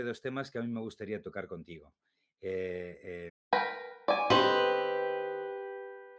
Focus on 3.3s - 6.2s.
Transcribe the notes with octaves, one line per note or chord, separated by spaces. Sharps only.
A#4 B4 G5
D5 G#5
D#3 C4 G4 B4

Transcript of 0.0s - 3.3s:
dos temas que a mí me gustaría tocar contigo. Eh,